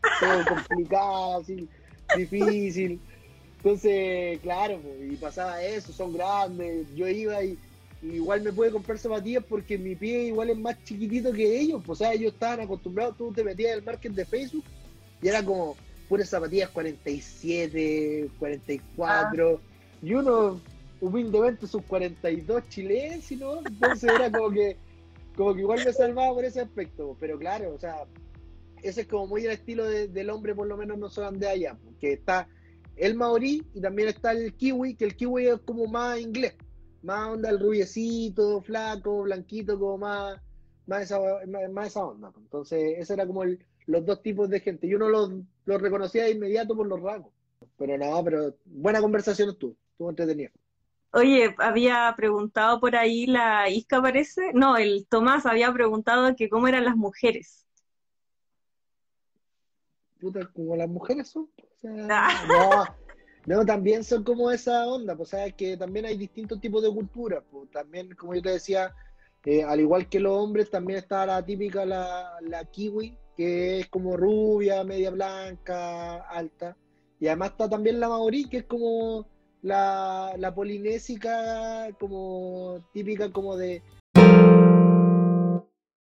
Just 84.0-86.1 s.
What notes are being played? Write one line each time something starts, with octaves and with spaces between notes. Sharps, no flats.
F3 G3 A4 A#4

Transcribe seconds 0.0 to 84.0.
todo complicado, así, difícil. Entonces, claro, y pasaba eso, son grandes, yo iba y, y igual me pude comprar zapatillas porque mi pie igual es más chiquitito que ellos, pues, o sea, ellos estaban acostumbrados, tú te metías en el market de Facebook y era como puras zapatillas 47, 44, y uno humildemente sus 42 chilenos, ¿no? Entonces era como que, como que igual me salvaba por ese aspecto, pero claro, o sea, ese es como muy el estilo de- del hombre, por lo menos no son de allá, porque está el maorí y también está el kiwi, que el kiwi es como más inglés, más onda el rubiecito, flaco, blanquito, como más, más, esa, más, esa onda. Entonces, ese era como el- los dos tipos de gente, y uno los, los reconocía de inmediato por los rasgos. Pero no, pero buena conversación tú, estuvo entretenido. Oye, había preguntado por ahí la Isca, parece. No, el Tomás había preguntado que cómo eran las mujeres. Puta, como las mujeres son. o sea, Ah. no, no, también son como esa onda, pues sabes que también hay distintos tipos de culturas. Pues, también, como yo te decía, eh, al igual que los hombres, también está la típica, la, la kiwi, que es como rubia, media blanca, alta. Y además está también la maorí, que es como la, la polinésica, como típica como de,